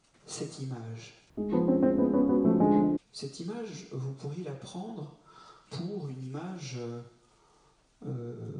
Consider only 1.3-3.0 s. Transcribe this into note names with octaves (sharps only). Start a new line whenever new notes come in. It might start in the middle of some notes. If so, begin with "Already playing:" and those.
G#3
F3 B3
C4 C#4
G#3 C4
G#3 B3
B3 C#4
B3 F#4
F3 A3
D3 G#3
F3